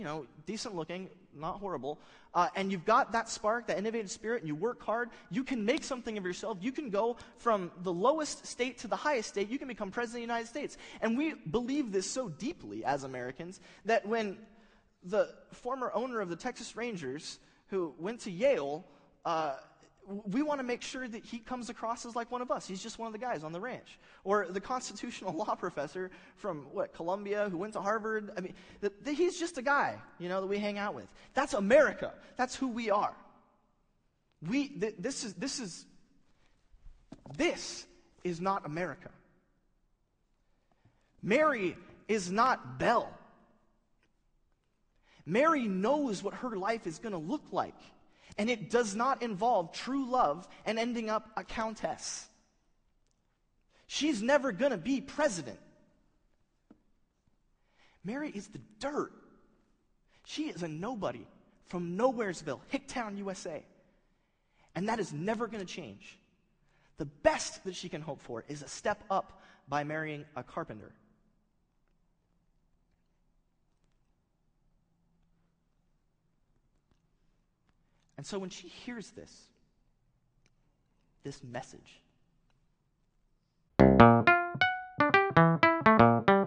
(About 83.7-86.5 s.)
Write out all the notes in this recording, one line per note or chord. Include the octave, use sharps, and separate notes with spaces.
C2
A#2
F4
F#5
D4
G4
E3
E4
A3
A#2
G3